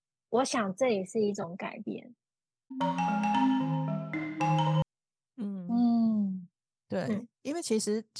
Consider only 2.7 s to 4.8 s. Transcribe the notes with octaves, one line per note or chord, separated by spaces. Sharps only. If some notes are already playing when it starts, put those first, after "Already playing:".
Already playing: C4
F3 A#5
G#5
G#3
G#5
C4 A#5
D#3
G3
D#4
D#3 G#5
A#5
D#3